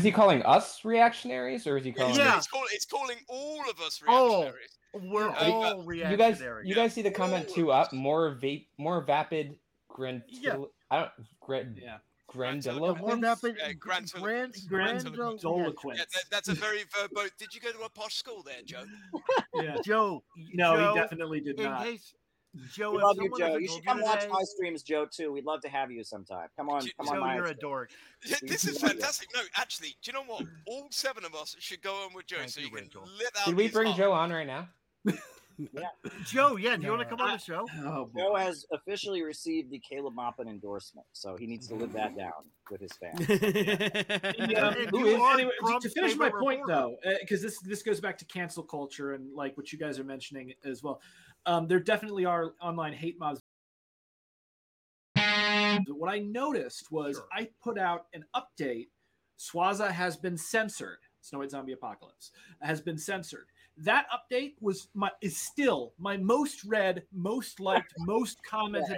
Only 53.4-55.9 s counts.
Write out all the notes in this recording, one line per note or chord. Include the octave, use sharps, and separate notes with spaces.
G#3 G#4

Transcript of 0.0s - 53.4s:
he calling us reactionaries, or is he calling? Yeah. It's, call, it's calling all of us reactionaries. Oh, reactionaries. we're Yeah, all You guys, you guys see the comment two up? More vape, more vapid, grand. Yeah. I don't. Grand, Yeah. grandiloquence? More vapid, Uh, grand- grand, Grand grand, Yeah, that, that's a very verbo. Did you go to a posh school there, Joe? Yeah. Joe. No, Joe, he definitely did not. case Joe, We love you, Joe. You should come watch today- my streams, Joe. Too. We'd love to have you sometime. Come on, come on, Joe, my you're a dork. Yeah, this is fantastic. No, actually, do you know what? All seven of us should go on with Joe Thank so you, you can Rachel. let out. Did we bring heart. Joe on right now? Joe, yeah, do you want to come on the show? Oh, boy. Joe has officially received the Caleb Maupin endorsement, so he needs to live that down with his fans. Yeah, And who you is- are anyway, to finish my point reporter. though, because this this goes back to cancel culture and like what you guys are mentioning as well. Um, there definitely are online hate mobs,